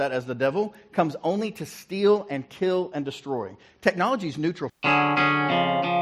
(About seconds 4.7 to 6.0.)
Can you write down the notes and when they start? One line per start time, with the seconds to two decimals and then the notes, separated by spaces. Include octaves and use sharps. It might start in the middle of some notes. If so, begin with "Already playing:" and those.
4.84 D3 F#3 C#4 G#4
5.17 D3 F#3 C#4 G#4
5.49 F2 C#3 F3
5.83 C#3 F3